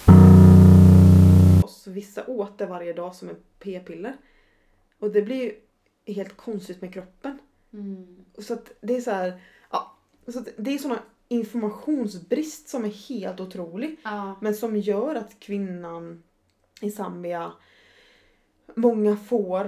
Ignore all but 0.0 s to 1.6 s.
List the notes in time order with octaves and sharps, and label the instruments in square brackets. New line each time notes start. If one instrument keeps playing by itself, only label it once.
[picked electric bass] F#2 D#3 F#3